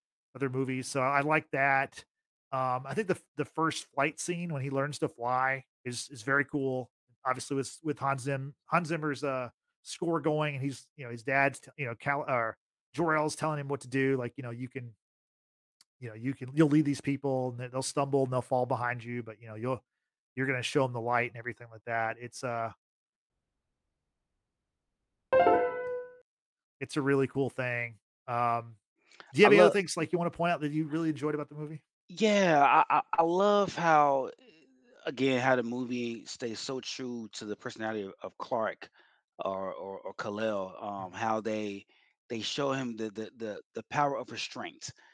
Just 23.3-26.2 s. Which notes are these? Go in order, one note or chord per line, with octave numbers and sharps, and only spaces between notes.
C5
F5
A4
B4